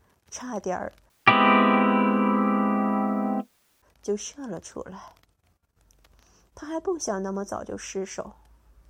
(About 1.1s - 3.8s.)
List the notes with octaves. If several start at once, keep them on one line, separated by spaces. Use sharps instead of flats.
G#3 B3 C4 E4 G4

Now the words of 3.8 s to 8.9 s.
就射了出来。他还不想那么早就失手。